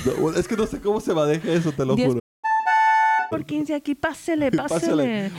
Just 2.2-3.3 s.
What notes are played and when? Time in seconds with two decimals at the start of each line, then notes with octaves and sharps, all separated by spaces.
2.44 A5
2.66 F#5 A5